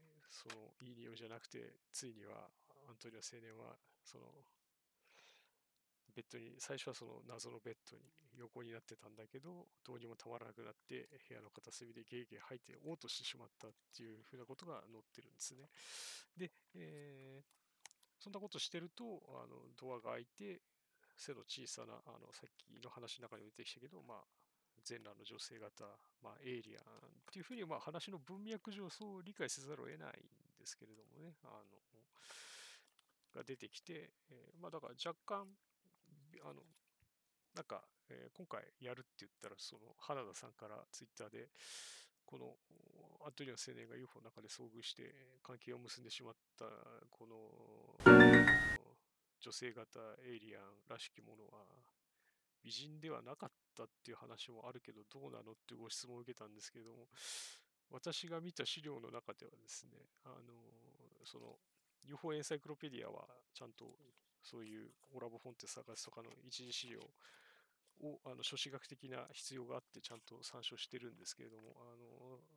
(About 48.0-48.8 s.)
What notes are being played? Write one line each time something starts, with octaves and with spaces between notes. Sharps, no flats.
B2 F#3 A#3 D4 F6
A6
A#6
A#6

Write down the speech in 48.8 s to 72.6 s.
女性型エイリアンらしきものは美人ではなかったっていう話もあるけど、どうなのっていうご質問を受けたんですけれども、私が見た資料の中ではですね、あの、その、UFO エンサイクロペディアはちゃんと そういうオラボフォンテ探すとかの一次資料をあの諸子学的な必要があってちゃんと参照してるんですけれども、あの